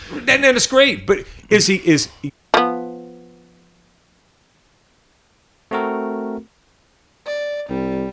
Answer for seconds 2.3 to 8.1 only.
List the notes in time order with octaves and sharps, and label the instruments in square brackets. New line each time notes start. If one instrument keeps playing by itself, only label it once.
[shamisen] F3 B3
[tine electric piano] A3 C4 F#4 A4 A#4
[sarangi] D5
[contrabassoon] C2 [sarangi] G3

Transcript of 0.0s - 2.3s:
Then, then it's great. But is he is